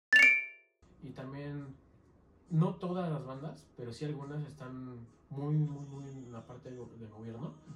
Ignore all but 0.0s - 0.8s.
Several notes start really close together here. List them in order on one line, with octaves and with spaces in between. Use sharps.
A6 F7 C#7 D7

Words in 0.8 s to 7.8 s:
y también, no todas las bandas, pero sí algunas están muy, muy, muy en la parte de, go- de gobierno